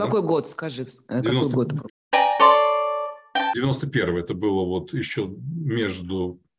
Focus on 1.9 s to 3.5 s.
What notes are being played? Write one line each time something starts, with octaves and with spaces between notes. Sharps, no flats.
D5 G5 G#5 A#5
A4 C#5 D5 C6
G5 A5